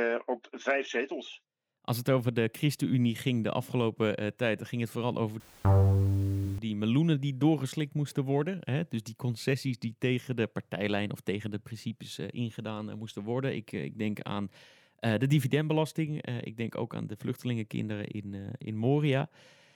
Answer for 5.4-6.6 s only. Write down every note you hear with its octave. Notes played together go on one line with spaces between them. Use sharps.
G2